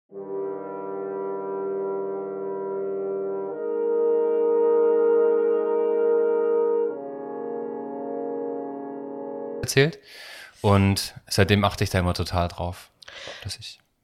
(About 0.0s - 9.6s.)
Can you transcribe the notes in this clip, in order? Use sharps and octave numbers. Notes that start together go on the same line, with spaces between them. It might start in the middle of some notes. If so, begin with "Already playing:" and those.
G2 D#3 G3
A#2 G#3 D#4 A#4
D#2 C#3 F3 A#3 C#4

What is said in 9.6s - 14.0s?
erzählt. Und seitdem achte ich da immer total drauf, dass ich.